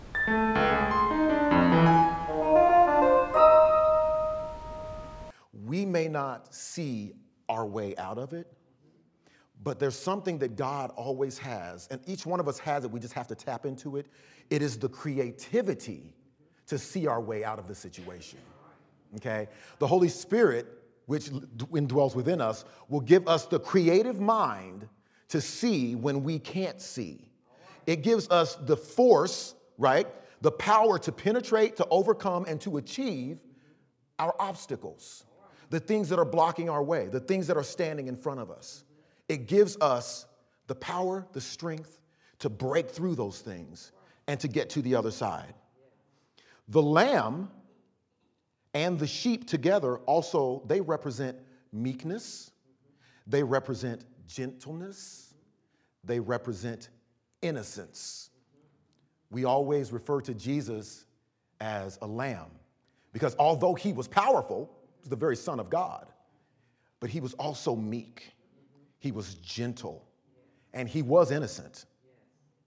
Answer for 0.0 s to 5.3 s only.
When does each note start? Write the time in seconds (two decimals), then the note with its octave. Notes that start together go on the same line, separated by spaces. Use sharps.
0.15 A6
0.27 A3
0.55 C#2
0.70 G#4
0.91 C6
1.11 D#4
1.30 D4
1.51 F2
1.72 E3
1.86 G#5
2.28 D#3
2.42 D#4
2.55 F4
2.69 F4
2.87 D4
3.02 C5
3.34 D#5 A#5 D#6 E6